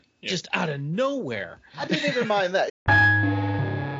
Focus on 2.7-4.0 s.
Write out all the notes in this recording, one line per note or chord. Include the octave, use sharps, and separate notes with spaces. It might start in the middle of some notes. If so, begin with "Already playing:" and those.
G#2 G#5 G#6
D4
C#3